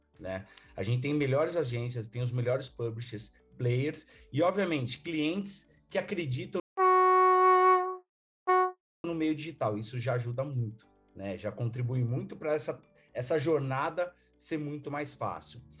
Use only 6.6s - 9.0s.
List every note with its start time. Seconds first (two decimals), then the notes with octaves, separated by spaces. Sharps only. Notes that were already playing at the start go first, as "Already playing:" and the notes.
6.79 F#4
8.48 F#4